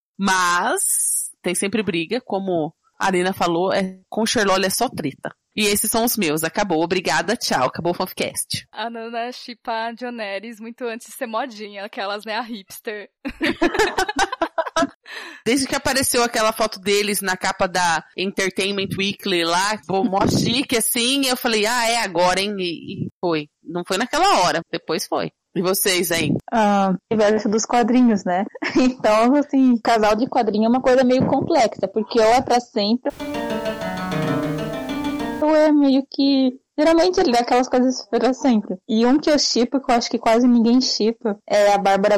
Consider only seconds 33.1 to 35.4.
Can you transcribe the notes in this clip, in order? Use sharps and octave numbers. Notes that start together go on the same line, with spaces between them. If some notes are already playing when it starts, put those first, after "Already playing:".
D4
A#3
A3
A3
F#3
F#3
D#3
C3
D3
D#3
A3
C4
D4
D4
A#3